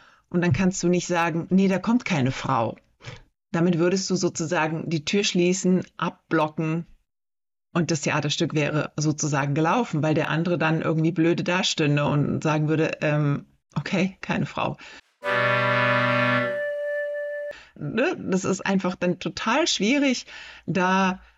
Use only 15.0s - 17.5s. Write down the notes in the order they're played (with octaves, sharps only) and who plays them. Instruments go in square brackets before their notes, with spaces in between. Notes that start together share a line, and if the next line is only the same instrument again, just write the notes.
[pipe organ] B2 G3 B3 [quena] D5